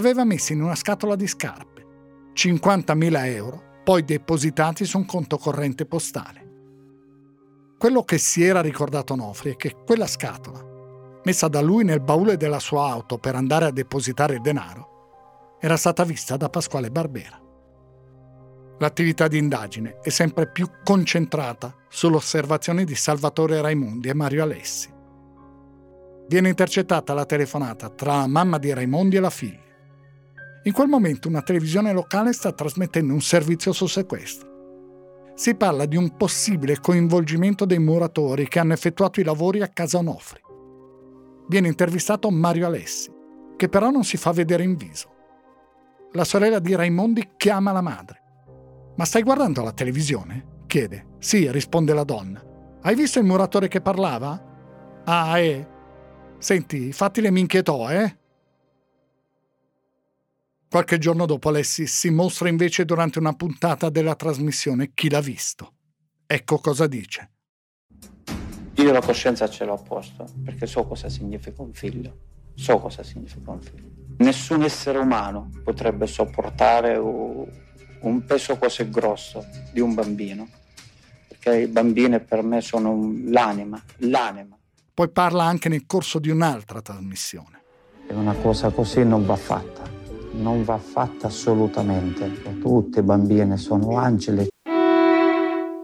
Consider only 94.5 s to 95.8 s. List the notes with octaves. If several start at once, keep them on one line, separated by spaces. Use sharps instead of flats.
E4 F#4